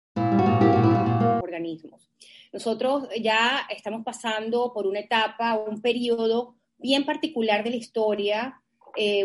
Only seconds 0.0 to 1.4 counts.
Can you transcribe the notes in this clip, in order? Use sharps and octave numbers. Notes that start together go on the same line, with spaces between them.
A#2 E4
G3
F#4
A#2
A#3 E4 G4
A#2 F#4
E4
G3 F#4
A#2
A#3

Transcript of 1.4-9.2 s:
organismos. Nosotros ya estamos pasando por una etapa, un periodo bien particular de la historia eh,